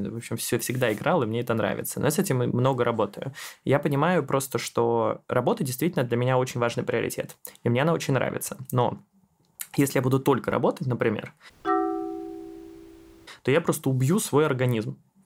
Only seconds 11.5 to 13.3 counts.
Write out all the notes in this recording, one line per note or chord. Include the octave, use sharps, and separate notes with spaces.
E4 G4 F#5 D6 E6 A#6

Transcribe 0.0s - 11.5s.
Ну, в общем, все всегда играл, и мне это нравится. Но я с этим много работаю. Я понимаю просто, что работа действительно для меня очень важный приоритет. И мне она очень нравится. Но если я буду только работать, например,